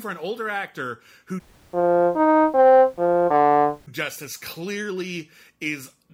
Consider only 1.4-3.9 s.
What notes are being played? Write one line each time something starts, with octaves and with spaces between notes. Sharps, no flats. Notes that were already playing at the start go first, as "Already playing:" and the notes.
F3
D#4
C4
F3
D3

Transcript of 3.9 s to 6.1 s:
just as clearly is